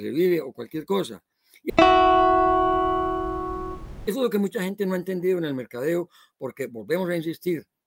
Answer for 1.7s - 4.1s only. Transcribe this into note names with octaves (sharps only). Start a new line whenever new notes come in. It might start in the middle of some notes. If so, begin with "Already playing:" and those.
E4 F#4